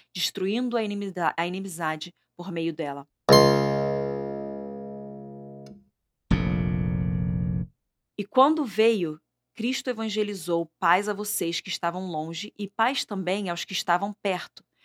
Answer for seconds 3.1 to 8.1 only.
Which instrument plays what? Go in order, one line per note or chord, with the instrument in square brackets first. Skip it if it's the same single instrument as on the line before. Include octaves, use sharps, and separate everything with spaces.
[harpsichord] C#2 C6
[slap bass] F1 A#1 F2 A#2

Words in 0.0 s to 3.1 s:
destruindo a inimizade por meio dela.